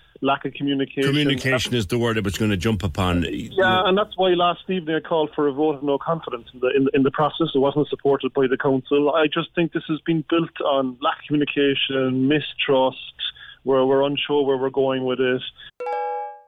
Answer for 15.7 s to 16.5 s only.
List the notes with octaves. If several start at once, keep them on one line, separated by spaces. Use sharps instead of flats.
B4
G#5
D5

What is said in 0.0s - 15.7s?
lack of communication. Communication is the word I was going to jump upon. Yeah, and that's why last evening I called for a vote of no confidence in the in, in the process. It wasn't supported by the council. I just think this has been built on lack of communication, mistrust, where we're unsure where we're going with it.